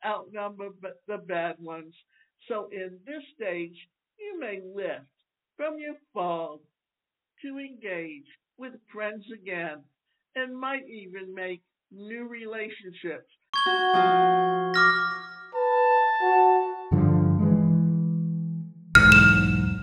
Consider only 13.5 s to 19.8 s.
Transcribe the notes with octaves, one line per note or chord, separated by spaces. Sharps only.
C#6 G#6 G7
F#4
F3 F4 F#4
D6 F6 A#6
B4 A5
F#4
G2 D3 F3
E3 G#3
B1 E2 G#2 F6
E7